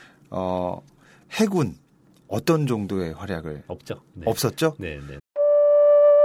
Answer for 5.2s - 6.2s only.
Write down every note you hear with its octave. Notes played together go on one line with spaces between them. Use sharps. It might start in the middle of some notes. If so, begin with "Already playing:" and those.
D5